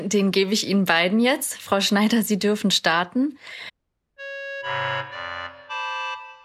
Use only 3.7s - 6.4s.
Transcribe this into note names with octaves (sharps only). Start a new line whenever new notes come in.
C#5
G#2 C3 C#5 B5
F2 D5
C5 A5 B5 D6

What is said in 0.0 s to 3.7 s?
Den gebe ich Ihnen beiden jetzt. Frau Schneider, Sie dürfen starten.